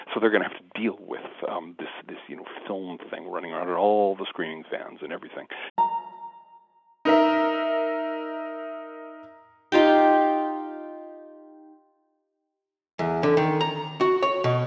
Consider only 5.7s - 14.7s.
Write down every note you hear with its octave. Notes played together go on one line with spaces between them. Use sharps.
A#5
D#4 A#4 E5
D#4 F4 G4 G5
E2
D3
D#3
A#5
F#4
C#5
B2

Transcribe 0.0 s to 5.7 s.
so they're going to have to deal with um, this this you know film thing running around at all the screening fans and everything,